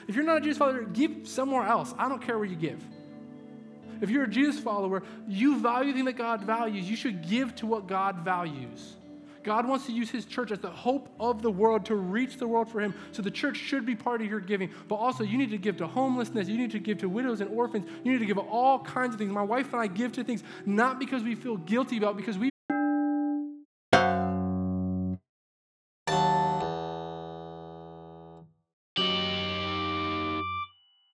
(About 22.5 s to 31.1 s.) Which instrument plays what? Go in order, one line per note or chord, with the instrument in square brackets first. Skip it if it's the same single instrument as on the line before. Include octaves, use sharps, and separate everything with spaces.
[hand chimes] D4
[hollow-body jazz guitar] F#2 C5 F5 F#5
[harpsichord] D#2 F#3 [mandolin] A5
[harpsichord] E2
[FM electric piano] F#2 F#3 [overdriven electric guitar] D#4 G4 [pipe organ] D6 [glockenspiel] F#7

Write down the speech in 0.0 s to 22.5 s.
If you're not a Jesus follower, give somewhere else. I don't care where you give. If you're a Jesus follower, you value the thing that God values. You should give to what God values. God wants to use his church as the hope of the world to reach the world for him. So the church should be part of your giving. But also, you need to give to homelessness. You need to give to widows and orphans. You need to give all kinds of things. My wife and I give to things not because we feel guilty about, because we